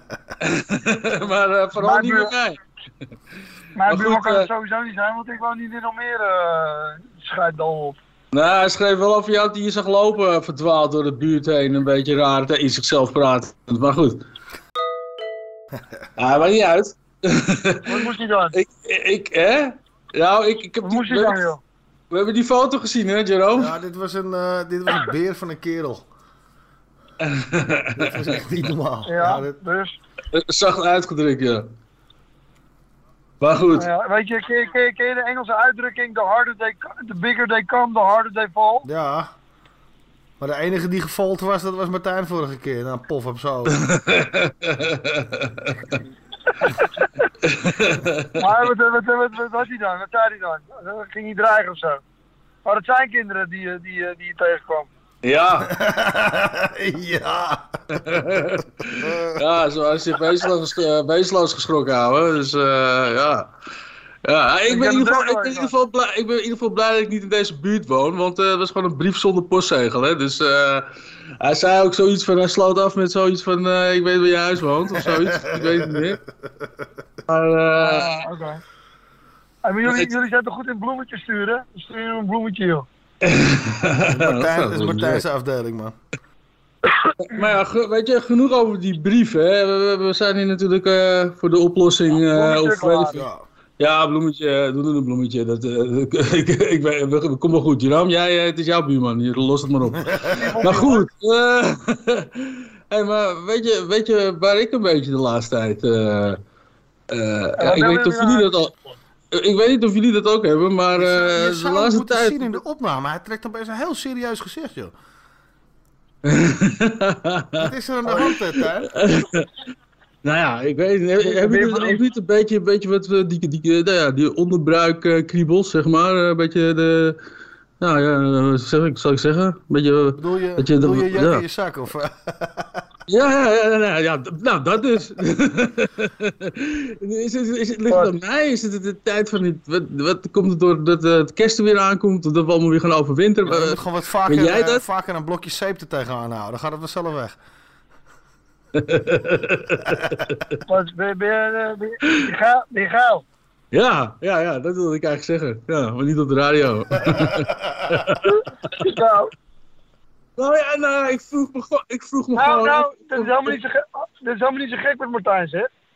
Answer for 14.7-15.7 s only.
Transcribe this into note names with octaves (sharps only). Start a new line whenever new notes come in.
B4 E5 D#6
A4 E5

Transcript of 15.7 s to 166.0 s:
Ah, maakt niet uit. Wat moest hij dan? Ik, ik, hè? Nou, ik, ik heb Wat die, moest we, hij dan, joh? we hebben die foto gezien, hè, Jerome? Ja, dit was een, eh, dit was een beer van een kerel. dat was echt niet normaal. Ja, dit- dus. Eh, Zacht uitgedrukt, ja. Maar goed. Ja, weet je, ken, je- ken, je- ken je de Engelse uitdrukking, the harder they, the bigger they come, the harder they fall? Ja. Maar de enige die gefold was, dat was Martijn vorige keer. Nou, pof op zo. Maar wat, wat, wat, wat was hij dan? Wat zei hij dan? Ging hij dreigen of zo? Maar het zijn kinderen die, eh, die, eh, die je tegenkwam. Ja. ja. ja, zo hij zich wezenloos, ges- eh, wezenloos geschrokken houden. Dus eh, ja. Ja, ik ben, in ieder geval, ik, ben in ieder geval blij, ik ben in ieder geval blij dat ik niet in deze buurt woon. Want eh, het was gewoon een brief zonder postzegel. Hè? Dus eh, hij zei ook zoiets van. Hij sloot af met zoiets van. eh, ik weet waar je huis woont of zoiets. ik weet het niet meer. Maar eh, Ah, oké. Jullie, jullie zijn toch goed in bloemetjes sturen? Stuur je een bloemetje, joh. Martijn, dat is Martijn's afdeling, man. Maar ja, weet je, genoeg over die brief. Hè? We, zijn hier natuurlijk eh, voor de oplossing. eh Bloemetje of klaar. weet ik- ja, bloemetje, eh, doe een bloemetje. Dat, ik, ik, we- kom wel goed, Jeroen. Jij, het is jouw buurman, hier, los het maar op. maar goed, eh, hey, maar weet je, weet je waar ik een beetje de laatste tijd... eh, eh, ja, ik weet niet of jullie dat al... Ik weet niet of jullie dat ook hebben, maar eh, je de zou het laatste moeten tijd... zien in de opname. Hij trekt opeens een heel serieus gezicht, joh. Wat is er aan de hand, hè? Nou ja, ik weet niet. Hebben jullie ook niet een beetje, een beetje wat we- die, die, die, nou ja, die onderbruikkriebels, zeg maar? Een beetje de. Nou ja, wat zeg ik, zal ik zeggen? Een beetje. Bedoel je, dat je, bedoel je juk ja. in je zak? Of, eh? Ja, ja, ja, ja, ja, nou dat dus. is het, is het, ligt het aan mij? Is het de tijd van dit, wat, wat komt het door dat eh, het kerst er weer aankomt, of dat we allemaal weer gaan overwinteren? je Eh, moet gewoon wat vaker, jij eh, dat? vaker een blokje zeep er tegenaan houden. Dan gaat het vanzelf weg. Wat, ben, je-? Ja, ja, ja, dat wilde ik eigenlijk zeggen. Ja, maar niet op de radio. Nou, nou ja, nou, ik vroeg me, gewoon- ik vroeg me nou, gewoon nou dat, is helemaal niet zo gek, dat is helemaal niet zo gek wat Martijn zegt.